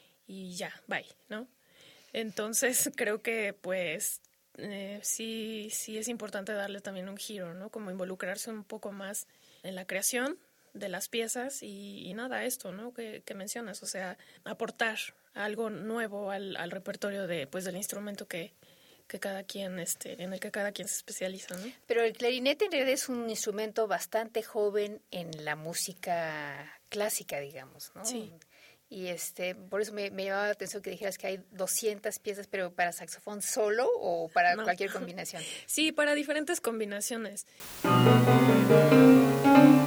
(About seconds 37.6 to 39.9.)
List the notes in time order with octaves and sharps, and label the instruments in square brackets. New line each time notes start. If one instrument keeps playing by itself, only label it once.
[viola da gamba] B2 [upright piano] F3 G3
[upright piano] A3 B3
[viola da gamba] C3 [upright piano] A3 B3
[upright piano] G3 A3
[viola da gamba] D3 [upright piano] G#3 A#3
[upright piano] A#3 C4
[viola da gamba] C#3
[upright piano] C#4
[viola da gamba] D3 [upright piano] C4 D4